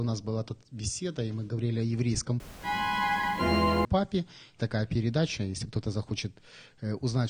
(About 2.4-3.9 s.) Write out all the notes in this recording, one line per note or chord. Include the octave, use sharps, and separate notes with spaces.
G#5 B5 C6 F#6 G#6
E2 E3 G#3 F4 C6 F6